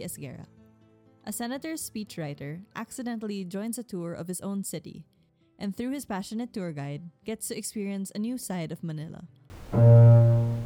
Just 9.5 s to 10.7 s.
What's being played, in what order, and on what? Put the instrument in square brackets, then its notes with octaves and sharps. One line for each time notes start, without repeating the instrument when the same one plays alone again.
[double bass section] A#2